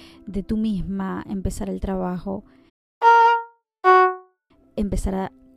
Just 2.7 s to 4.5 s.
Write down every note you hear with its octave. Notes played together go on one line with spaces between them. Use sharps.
A#4
F#4